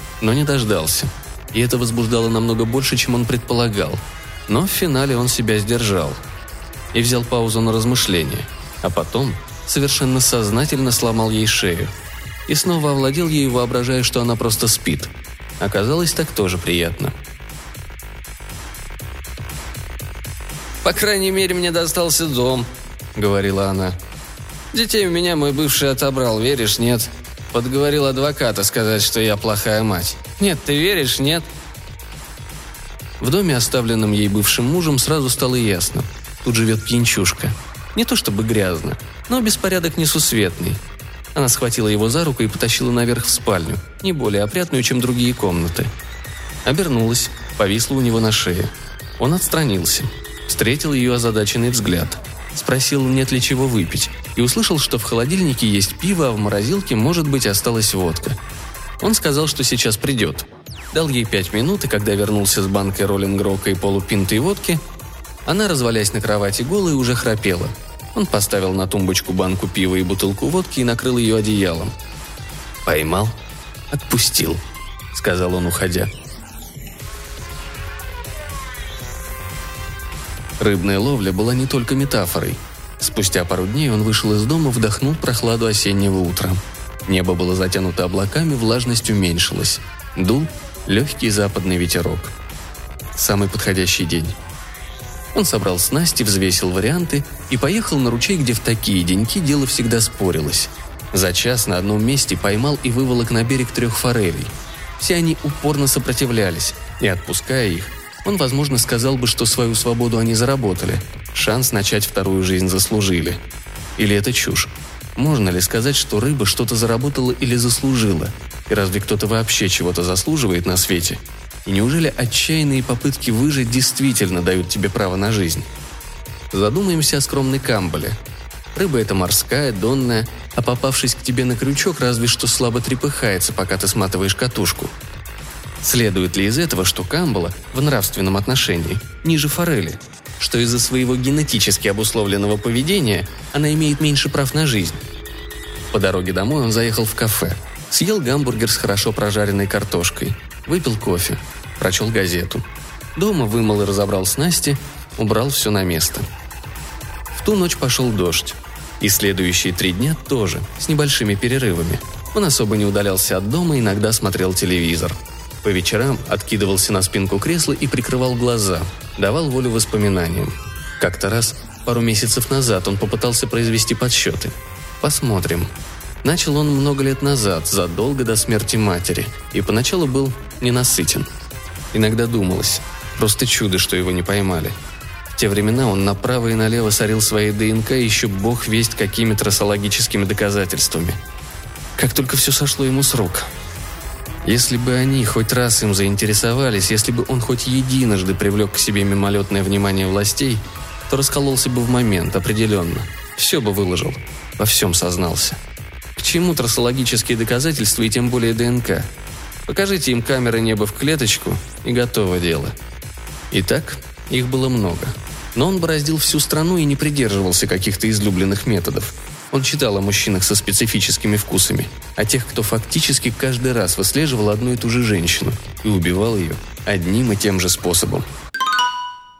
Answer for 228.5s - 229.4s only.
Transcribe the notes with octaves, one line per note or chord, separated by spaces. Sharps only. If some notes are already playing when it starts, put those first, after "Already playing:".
G6
C6
D#6
F#6
B5